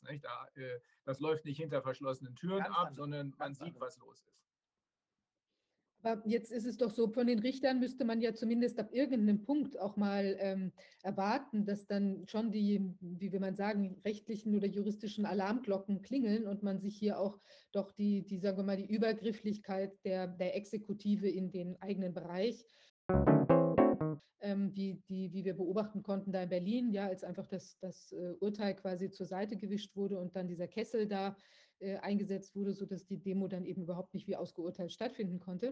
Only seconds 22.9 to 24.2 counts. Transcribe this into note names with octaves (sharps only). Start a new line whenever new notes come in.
C#2 F#3
D3 D#3 F#3 A3 C#4
E3 C4 G#4 C5 C#5
A3 C4 D4 E4 F#4 C#5
D#3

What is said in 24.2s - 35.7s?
ähm, wie, die, wie wir beobachten konnten da in Berlin, ja, als einfach das, das äh, Urteil quasi zur Seite gewischt wurde und dann dieser Kessel da äh, eingesetzt wurde, sodass die Demo dann eben überhaupt nicht wie ausgeurteilt stattfinden konnte.